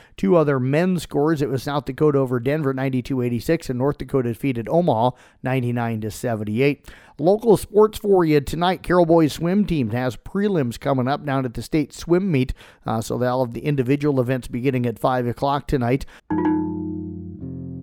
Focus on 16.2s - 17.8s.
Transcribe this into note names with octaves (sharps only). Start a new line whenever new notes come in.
F#2 F3 G#3 D#4
F4
D#4
F1 F2 C3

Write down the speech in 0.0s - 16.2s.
Two other men's scores. It was South Dakota over Denver 92-86 and North Dakota defeated Omaha 99 to 78. Local sports for you tonight. Carroll Boys swim team has prelims coming up down at the state swim meet. Uh, so they'll have the individual events beginning at 5 o'clock tonight.